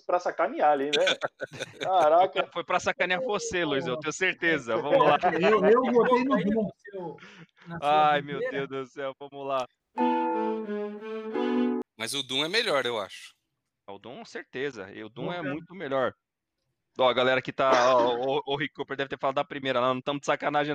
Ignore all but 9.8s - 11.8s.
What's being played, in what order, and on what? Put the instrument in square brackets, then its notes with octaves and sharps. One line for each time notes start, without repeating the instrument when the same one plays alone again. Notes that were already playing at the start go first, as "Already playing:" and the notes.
[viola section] B3 [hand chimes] E4 B4 F#5 A5
[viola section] A3
G#3
A3
[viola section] B3 [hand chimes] D4 F#4 A4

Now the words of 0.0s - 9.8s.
pra sacanear ali, né? Caraca. Foi pra sacanear você, Luiz, eu tenho certeza. Vamos lá. Eu, eu votei no Doom. seu- Ai, meu Deus do céu, vamos lá.